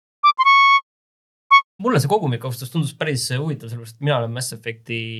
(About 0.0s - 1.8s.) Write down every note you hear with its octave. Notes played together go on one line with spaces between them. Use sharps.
D6
C6
C#6
C#6